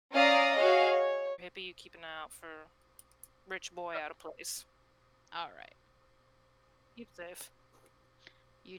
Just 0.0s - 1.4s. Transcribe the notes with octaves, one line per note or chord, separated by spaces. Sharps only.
C#4 D5 F5 A#5 D#6 A#6
F#4 G#4 C#5 D#5 F5
C#5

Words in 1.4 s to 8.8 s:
hippie. You keep an eye out for rich boy oh. out of place. All right. Keep safe. You